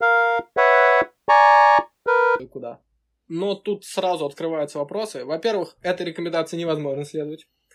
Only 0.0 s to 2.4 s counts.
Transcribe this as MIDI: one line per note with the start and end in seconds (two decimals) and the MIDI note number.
0.01 0.39 70
0.01 0.39 77
0.57 1.01 71
0.57 1.01 73
0.57 1.01 76
0.57 1.01 78
1.29 1.78 74
1.29 1.78 80
1.29 1.78 82
1.29 1.78 85
2.07 2.35 70
2.07 2.35 71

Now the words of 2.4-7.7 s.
и куда. Но тут сразу открываются вопросы. Во-первых, этой рекомендации невозможно следовать.